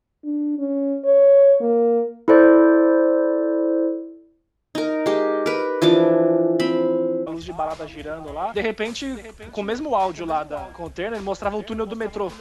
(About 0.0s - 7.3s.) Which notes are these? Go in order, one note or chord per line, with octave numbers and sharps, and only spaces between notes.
D4
C#4
C#5
A#3
E4 A4 C5 D5
D#4 A#4
G#3 G4
A#4 B4
E3 F3 D4 D6
C4 B5